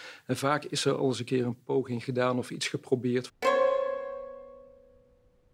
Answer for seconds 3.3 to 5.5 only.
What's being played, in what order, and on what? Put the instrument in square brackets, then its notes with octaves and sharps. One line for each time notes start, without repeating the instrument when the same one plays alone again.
[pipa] B3 C5 C#5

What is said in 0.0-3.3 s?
En vaak is er al eens een keer een poging gedaan of iets geprobeerd.